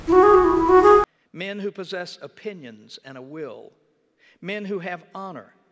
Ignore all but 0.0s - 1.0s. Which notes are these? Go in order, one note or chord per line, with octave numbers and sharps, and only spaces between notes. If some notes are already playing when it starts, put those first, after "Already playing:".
E4
F#4
G#4
F#4
E4
E4
F#4
G#4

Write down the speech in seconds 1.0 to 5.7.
men who possess opinions and a will, men who have honor,